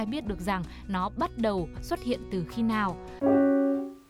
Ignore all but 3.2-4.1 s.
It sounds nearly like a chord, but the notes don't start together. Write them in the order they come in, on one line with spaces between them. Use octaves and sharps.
C#4 G4 F#4